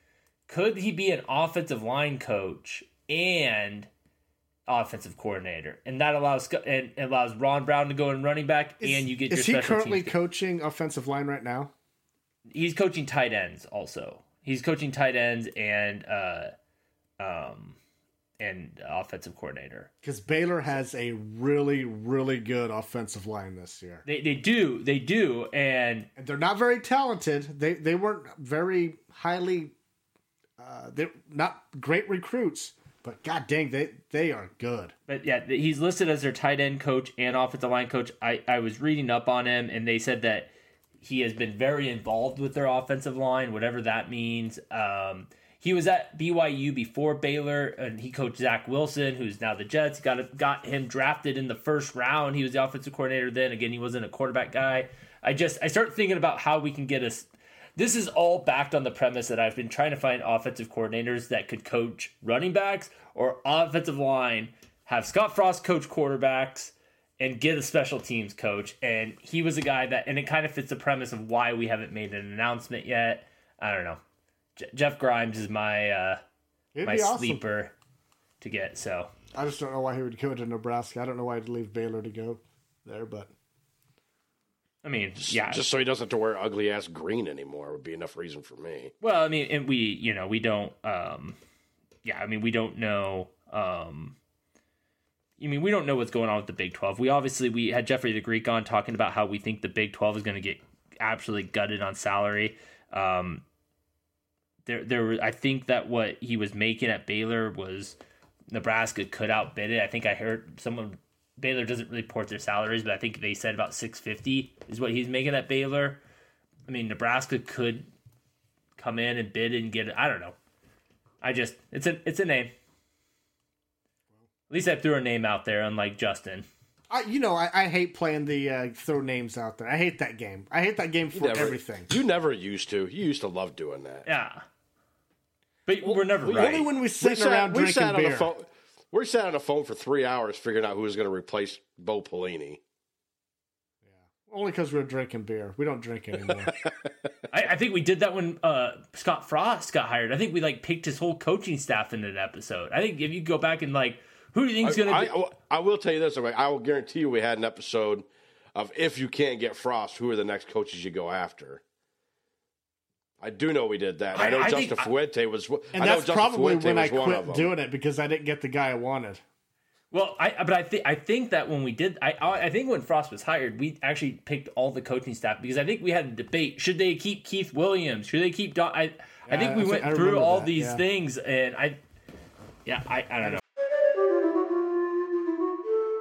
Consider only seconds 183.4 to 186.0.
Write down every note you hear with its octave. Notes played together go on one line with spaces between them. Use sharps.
C#5
D5
C#5
G4
F4
E4
F#4
F4
F4
E4
F#4
A4